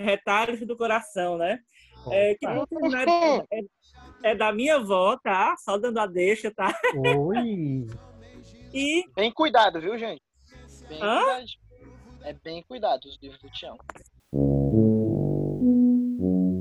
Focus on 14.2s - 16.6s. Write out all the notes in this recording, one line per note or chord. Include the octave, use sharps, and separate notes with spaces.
C#2
A2
G1
B3
F#2